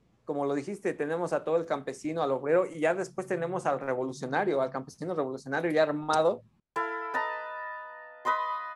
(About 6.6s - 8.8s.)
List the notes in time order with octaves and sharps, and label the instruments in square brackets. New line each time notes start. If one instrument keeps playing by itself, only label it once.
[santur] E4 A4 F5
B4 D#5 A5 A#5
B4 D#5 B5 C6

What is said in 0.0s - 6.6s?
como lo dijiste, tenemos a todo el campesino, al obrero, y ya después tenemos al revolucionario, al campesino revolucionario ya armado,